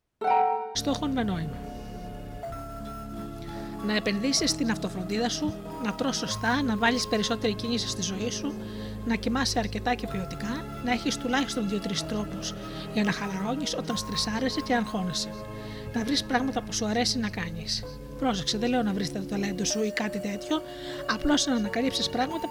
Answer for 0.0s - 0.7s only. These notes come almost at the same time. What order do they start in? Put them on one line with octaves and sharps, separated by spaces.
A4 F#5 G5 A#5